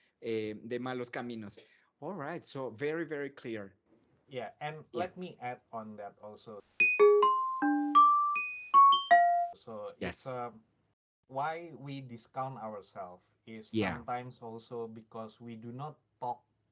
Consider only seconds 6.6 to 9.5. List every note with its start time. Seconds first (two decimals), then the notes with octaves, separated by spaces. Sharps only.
6.80 D#7
7.00 G#4
7.22 C6
7.62 D4
7.95 D6
8.36 D#7
8.74 C#6
8.92 G7
9.11 F5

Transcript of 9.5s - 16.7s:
So yes. it's um, why we discount ourselves is yeah. sometimes also because we do not talk